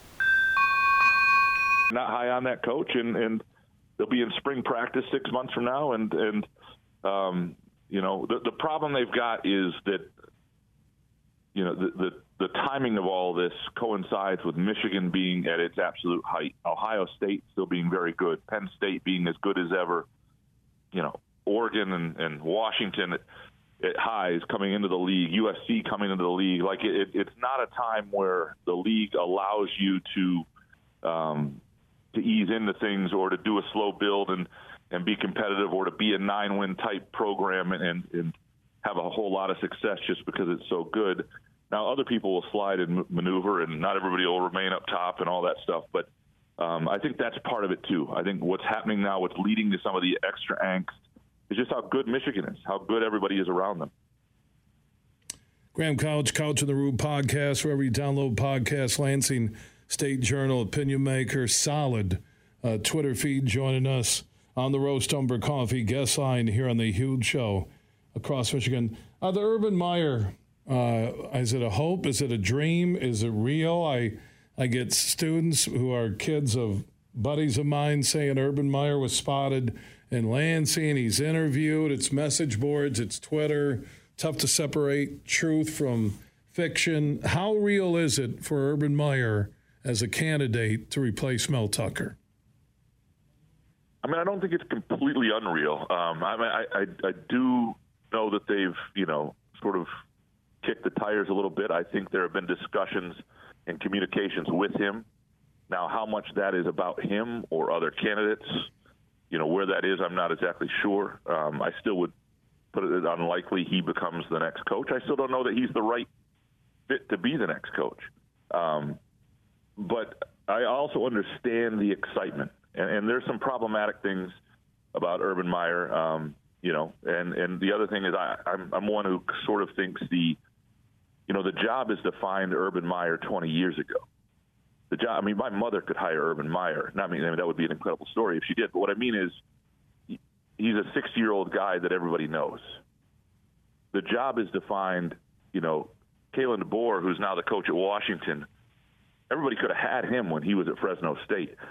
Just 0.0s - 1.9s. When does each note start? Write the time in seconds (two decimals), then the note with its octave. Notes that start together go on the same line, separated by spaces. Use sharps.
0.20 G6
0.57 C#6
1.01 C#6
1.56 D#7